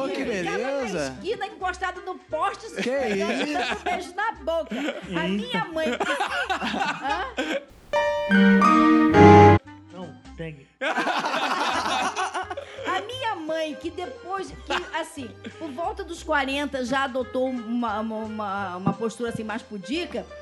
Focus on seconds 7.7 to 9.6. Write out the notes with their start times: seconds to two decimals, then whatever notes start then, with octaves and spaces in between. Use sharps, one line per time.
7.93 D5 A#5
8.31 G3 A#4 F#6 G6
8.62 A#3 D#4 D6 D#6
9.14 G2 D#3 E3 D4 E4 F4 G#4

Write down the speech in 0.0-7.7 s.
Ô, que Ficava beleza. na esquina, encostada no poste, Que dando isso? um beijo na boca. A minha mãe... Hã?